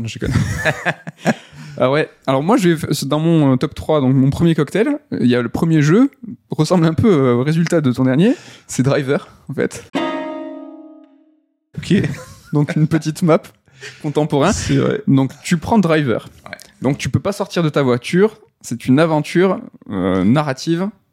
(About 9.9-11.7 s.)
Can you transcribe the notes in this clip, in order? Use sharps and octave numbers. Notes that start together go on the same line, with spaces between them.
C#4 D#4 E4 D#5 F5 A#5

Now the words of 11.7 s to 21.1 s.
Ok. donc une petite map contemporain. C'est vrai. Donc tu prends Driver. Ouais. Donc tu peux pas sortir de ta voiture. C'est une aventure euh, narrative